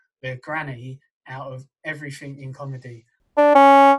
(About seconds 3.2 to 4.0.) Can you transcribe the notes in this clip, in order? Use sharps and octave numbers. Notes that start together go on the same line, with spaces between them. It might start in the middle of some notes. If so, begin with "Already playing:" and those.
D4
C#4